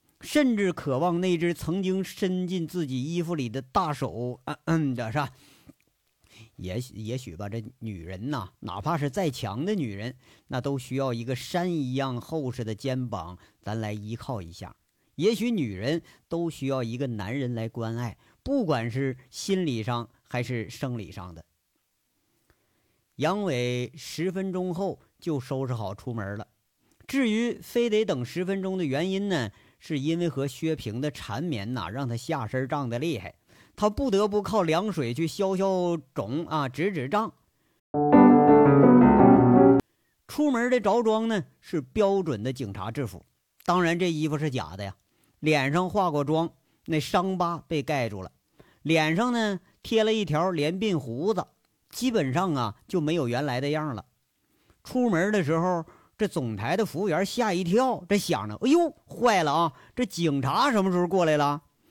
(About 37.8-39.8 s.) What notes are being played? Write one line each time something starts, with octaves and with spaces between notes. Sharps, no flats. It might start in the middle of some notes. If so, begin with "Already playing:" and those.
D3
G3 B3 D4
D3
A3 D4
C#3
F#3 B3
C#2
B2 G3 C#4 G4
B2
F#3 C#4 G4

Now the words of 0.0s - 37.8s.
甚至渴望那只曾经伸进自己衣服里的大手。嗯嗯的是吧？也许也许吧，这女人呐，哪怕是再强的女人，那都需要一个山一样厚实的肩膀，咱来依靠一下。也许女人都需要一个男人来关爱，不管是心理上还是生理上的。杨伟十分钟后就收拾好出门了。至于非得等十分钟的原因呢，是因为和薛平的缠绵呐，让他下身胀得厉害，他不得不靠凉水去消消肿啊，止止胀。